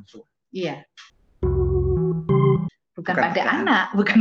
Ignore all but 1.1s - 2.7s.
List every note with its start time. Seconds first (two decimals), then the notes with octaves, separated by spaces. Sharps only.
1.43 C2 F2 F#4
1.97 E3
2.29 C#3 E3 G3 G4 C6